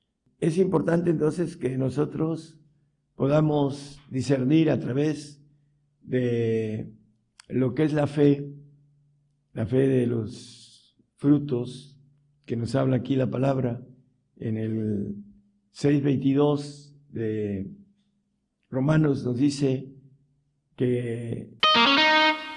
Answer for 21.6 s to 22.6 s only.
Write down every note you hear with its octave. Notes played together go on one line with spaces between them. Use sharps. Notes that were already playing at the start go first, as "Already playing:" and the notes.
D#5
A#3
C#4
D#4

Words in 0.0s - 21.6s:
Es importante entonces que nosotros podamos discernir a través de lo que es la fe, la fe de los frutos que nos habla aquí la palabra en el 6.22 de Romanos nos dice que